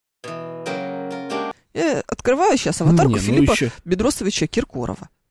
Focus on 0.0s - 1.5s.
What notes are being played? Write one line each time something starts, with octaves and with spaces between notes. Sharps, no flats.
B2 E3
C#3 F#3 A#3 A#4 G5
F4 A#4
G#3 A#3 D4 F#4 G4 G5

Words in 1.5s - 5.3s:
Я открываю сейчас аватарку Не, ну Филиппа еще. Бедросовича Киркорова.